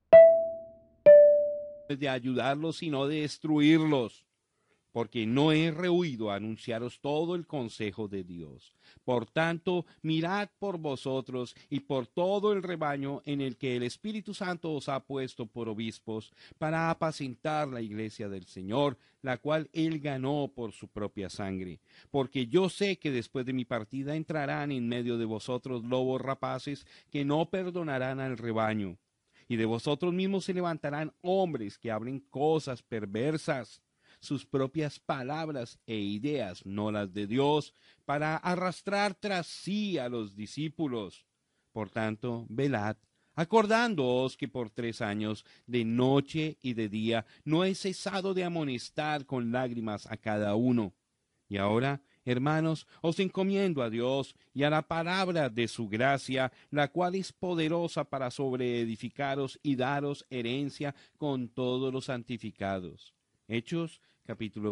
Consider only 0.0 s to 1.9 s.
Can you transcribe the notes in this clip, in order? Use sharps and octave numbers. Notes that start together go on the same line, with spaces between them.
E5
D5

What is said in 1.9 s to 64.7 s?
es de ayudarlos, sino de destruirlos porque no he rehuido anunciaros todo el consejo de Dios. Por tanto, mirad por vosotros y por todo el rebaño en el que el Espíritu Santo os ha puesto por obispos, para apacentar la iglesia del Señor, la cual él ganó por su propia sangre. Porque yo sé que después de mi partida entrarán en medio de vosotros lobos rapaces que no perdonarán al rebaño. Y de vosotros mismos se levantarán hombres que hablen cosas perversas sus propias palabras e ideas, no las de Dios, para arrastrar tras sí a los discípulos. Por tanto, velad, acordándoos que por tres años, de noche y de día, no he cesado de amonestar con lágrimas a cada uno. Y ahora, hermanos, os encomiendo a Dios y a la palabra de su gracia, la cual es poderosa para sobreedificaros y daros herencia con todos los santificados. Hechos capítulo